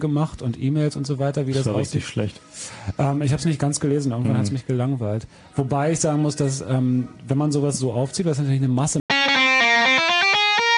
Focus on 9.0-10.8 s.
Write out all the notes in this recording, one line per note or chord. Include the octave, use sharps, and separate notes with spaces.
C#4
C#4
C4
A#3
C4
E4
F4
G4
G#4
A#4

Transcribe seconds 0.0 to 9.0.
gemacht und E-Mails und so weiter, wie das, Das war richtig schlecht. Ähm, ich habe es nicht ganz gelesen, irgendwann Mhm. hat es mich gelangweilt. Wobei ich sagen muss, dass ähm, wenn man sowas so aufzieht, was natürlich eine Masse